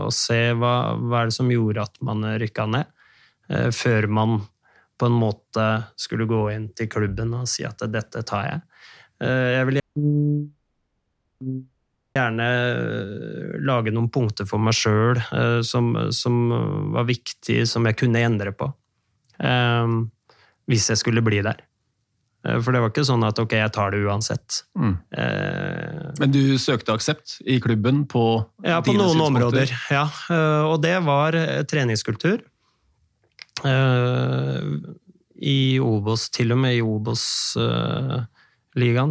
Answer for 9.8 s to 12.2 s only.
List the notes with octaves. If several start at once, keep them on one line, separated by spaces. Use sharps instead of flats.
D3
C3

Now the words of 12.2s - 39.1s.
gjerne eh, lage noen punkter for meg sjøl eh, som, som, var viktige, som jeg kunne endre på. Hvis jeg skulle bli der. For det var ikke sånn at ok, jeg tar det uansett. Mm. Men du søkte aksept i klubben på Ja, på noen områder. Ja. Og det var treningskultur. I Obos, til og med i Obos ligaen